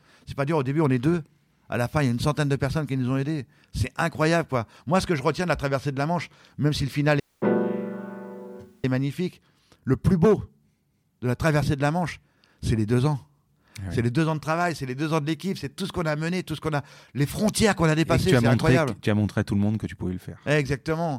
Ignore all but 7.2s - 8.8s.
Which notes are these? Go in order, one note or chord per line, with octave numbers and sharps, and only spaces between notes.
B2 F3 G3 A3 B3